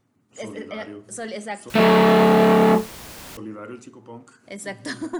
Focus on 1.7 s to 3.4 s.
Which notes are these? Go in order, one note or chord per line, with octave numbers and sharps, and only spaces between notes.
F#3 A3